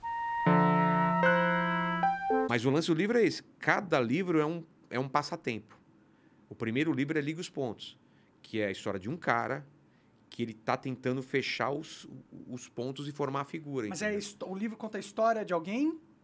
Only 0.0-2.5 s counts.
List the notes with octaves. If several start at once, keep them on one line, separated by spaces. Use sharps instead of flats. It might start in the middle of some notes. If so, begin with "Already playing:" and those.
A#5
D3 F3 E5
E4 C5 F#6
G5
C4 A4